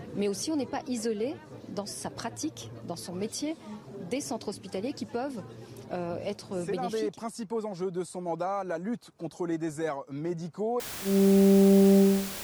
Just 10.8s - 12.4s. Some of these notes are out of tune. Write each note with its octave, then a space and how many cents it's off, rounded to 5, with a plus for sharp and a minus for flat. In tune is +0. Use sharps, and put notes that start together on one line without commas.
G3 +0